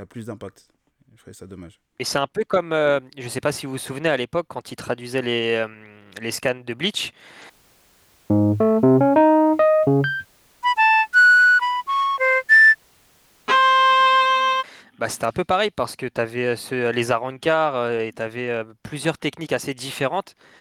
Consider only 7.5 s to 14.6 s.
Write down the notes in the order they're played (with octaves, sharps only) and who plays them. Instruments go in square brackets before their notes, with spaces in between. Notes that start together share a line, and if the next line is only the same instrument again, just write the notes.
[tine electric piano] G#2
A3
C3
C#4
D#4
D#5
C#3
G6
[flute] B5
A5
F#6
B5
C#6
C5
A6
[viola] C5